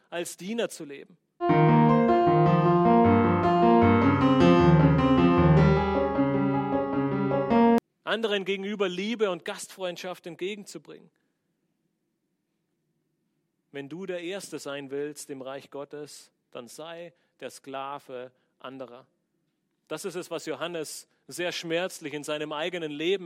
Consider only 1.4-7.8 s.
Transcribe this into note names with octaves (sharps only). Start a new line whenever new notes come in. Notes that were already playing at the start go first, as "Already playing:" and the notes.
Already playing: F4
D#3
A#3
C5
F4
D#3
F3
F4
A#3
G2
F3
F4
A#3
G2
C#3
C4
F3
D#2
C#3
C4
F3
D#2
G3
G#4
C#4
C#3
G3
G#4
C#4
C#3
G3
C#4
A#3